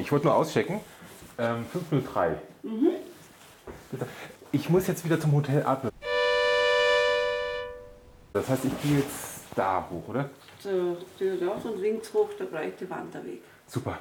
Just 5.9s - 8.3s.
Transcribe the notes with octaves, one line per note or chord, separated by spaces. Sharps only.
B4 D5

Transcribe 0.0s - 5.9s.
Ich wollte nur auschecken. Ähm, 503. Mhm. Ich muss jetzt wieder zum Hotel Adler.